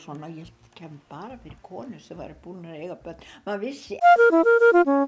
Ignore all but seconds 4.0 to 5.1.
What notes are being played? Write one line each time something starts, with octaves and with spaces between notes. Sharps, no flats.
F5
A#4
E4
A#4
A#4
F4
C#4